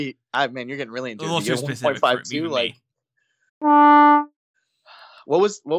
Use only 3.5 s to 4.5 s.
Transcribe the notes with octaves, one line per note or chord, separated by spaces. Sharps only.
D4